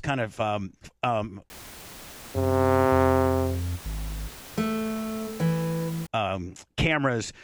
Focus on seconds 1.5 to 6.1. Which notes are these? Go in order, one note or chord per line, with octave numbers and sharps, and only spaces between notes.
F#2 C3
F2
G#1
A3
E3